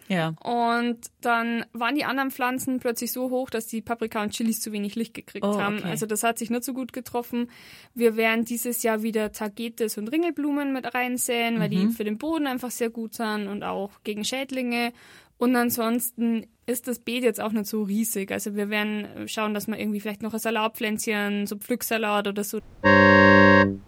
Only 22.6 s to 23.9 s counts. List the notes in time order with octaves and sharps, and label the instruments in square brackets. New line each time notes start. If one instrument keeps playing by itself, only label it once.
[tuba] G2 [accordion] C5 C#5 A#5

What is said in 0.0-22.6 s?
Ja. Und dann waren die anderen Pflanzen plötzlich so hoch, dass die Paprika und Chilis zu wenig Licht gekriegt Oh, haben. okay. Also das hat sich nicht so gut getroffen. Wir werden dieses Jahr wieder Tagetes und Ringelblumen mit reinsäen, weil Mhm. die für den Boden einfach sehr gut sind und auch gegen Schädlinge. Und ansonsten ist das Beet jetzt auch nicht so riesig. Also wir werden schauen, dass wir irgendwie vielleicht noch ein Salatpflänzchen, so Pflücksalat oder so